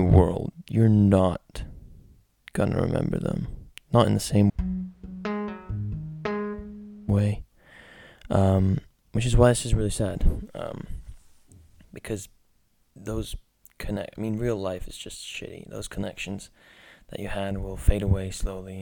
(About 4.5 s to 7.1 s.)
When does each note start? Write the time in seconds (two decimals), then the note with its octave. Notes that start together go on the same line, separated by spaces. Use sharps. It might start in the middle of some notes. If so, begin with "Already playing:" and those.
4.59 F#3
5.04 F#3
5.25 G#3
5.48 F#3
5.69 G#2
5.92 D#3
6.25 G#3
6.58 G#3